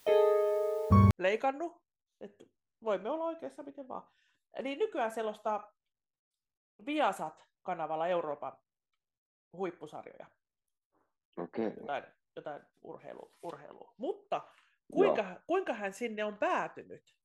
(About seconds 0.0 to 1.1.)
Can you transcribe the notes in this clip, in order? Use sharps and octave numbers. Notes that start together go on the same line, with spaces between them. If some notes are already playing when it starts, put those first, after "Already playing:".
G#4 A4 D#5
D2 G2 A#2 G3 C#6